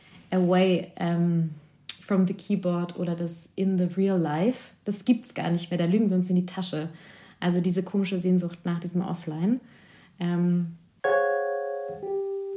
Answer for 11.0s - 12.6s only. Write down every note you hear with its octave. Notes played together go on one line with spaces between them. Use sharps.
G#4 C5 C#5 F5 F#5 G#6
G4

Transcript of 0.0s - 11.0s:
Away ähm, from the Keyboard oder das in the real life. Das gibt es gar nicht mehr. Da lügen wir uns in die Tasche. Also diese komische Sehnsucht nach diesem Offline. Ähm,